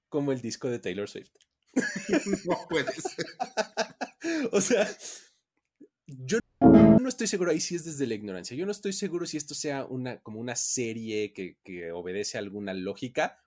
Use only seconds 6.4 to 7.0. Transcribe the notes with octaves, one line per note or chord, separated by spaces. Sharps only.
E1 E2 E3 A3 C#4 F5
E5